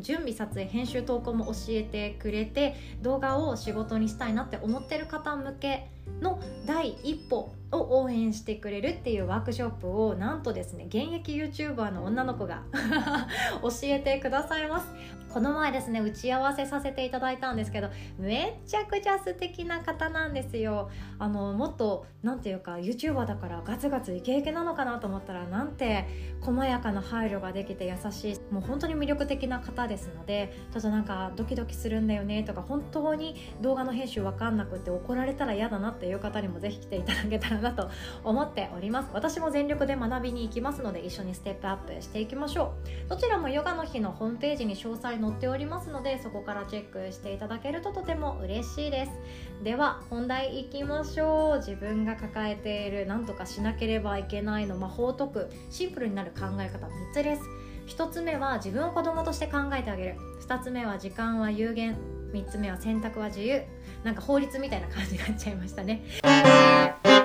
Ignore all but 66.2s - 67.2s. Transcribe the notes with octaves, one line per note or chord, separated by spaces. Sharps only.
D3 C#4
D3 F#3 C4
G3 G#3 C4